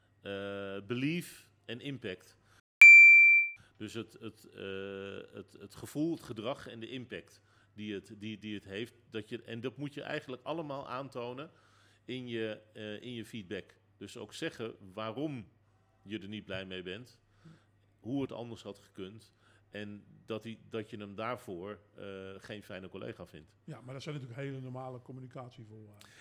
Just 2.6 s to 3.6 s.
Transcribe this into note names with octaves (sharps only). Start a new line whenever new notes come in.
D7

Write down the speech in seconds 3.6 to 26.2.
Dus het, het, eh, het, het gevoel, het gedrag en de impact die het, die, die het heeft. Dat je, en dat moet je eigenlijk allemaal aantonen in je, eh, in je feedback. Dus ook zeggen waarom je er niet blij mee bent. Hoe het anders had gekund. En dat, hij, dat je hem daarvoor eh, geen fijne collega vindt. Ja, maar dat zijn natuurlijk hele normale communicatievoorwaarden.